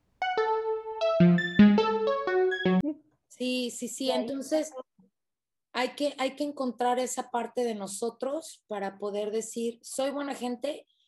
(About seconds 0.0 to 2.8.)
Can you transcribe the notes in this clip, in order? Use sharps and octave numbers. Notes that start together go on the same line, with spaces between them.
F#5
A4
E5
F3
A6
G#3
A4
C#5
F#4
G#6
F#3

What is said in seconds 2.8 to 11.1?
Sí, sí, sí. Entonces, hay que, hay que encontrar esa parte de nosotros para poder decir, soy buena gente